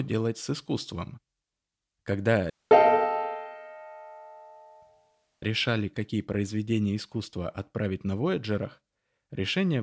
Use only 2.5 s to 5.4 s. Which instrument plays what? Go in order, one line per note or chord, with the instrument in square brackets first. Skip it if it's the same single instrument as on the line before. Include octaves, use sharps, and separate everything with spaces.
[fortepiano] A4 D#5 F5 G5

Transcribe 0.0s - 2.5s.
делать с искусством? Когда